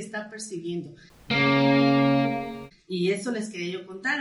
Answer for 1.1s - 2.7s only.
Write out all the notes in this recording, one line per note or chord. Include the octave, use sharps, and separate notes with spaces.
C#3 A#3